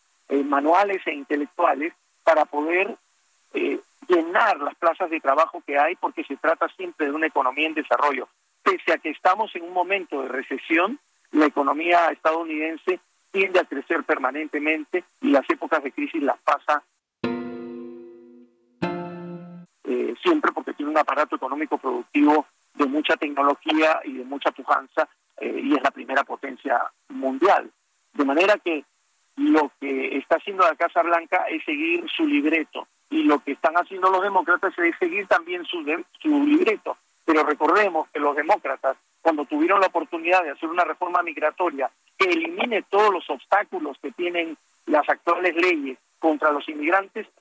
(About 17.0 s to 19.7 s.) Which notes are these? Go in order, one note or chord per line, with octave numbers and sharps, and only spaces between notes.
B3 F4 A#4 B4
F3 D4 F4 C5 E5 F5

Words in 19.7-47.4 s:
eh, siempre porque tiene un aparato económico productivo de mucha tecnología y de mucha pujanza y es la primera potencia mundial. De manera que lo que está haciendo la Casa Blanca es seguir su libreto y lo que están haciendo los demócratas es seguir también su, su libreto. Pero recordemos que los demócratas, cuando tuvieron la oportunidad de hacer una reforma migratoria que elimine todos los obstáculos que tienen las actuales leyes contra los inmigrantes,